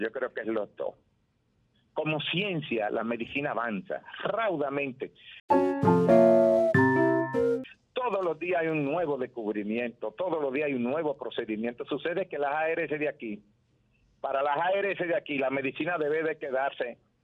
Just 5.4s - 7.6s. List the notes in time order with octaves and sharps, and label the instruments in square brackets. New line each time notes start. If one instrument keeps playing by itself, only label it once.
[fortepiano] C#4 C#5 A5 [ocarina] F#4
[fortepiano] C3 F3 A5 [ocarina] A4
[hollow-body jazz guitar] A#3 F4 [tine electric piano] C#5 [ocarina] E5
[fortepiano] C3 [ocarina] G4 [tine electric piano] A#5 A6
[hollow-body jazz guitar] E4
[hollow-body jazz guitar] C4 [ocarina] A#4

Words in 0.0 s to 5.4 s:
Yo creo que es lo dos. Como ciencia, la medicina avanza raudamente.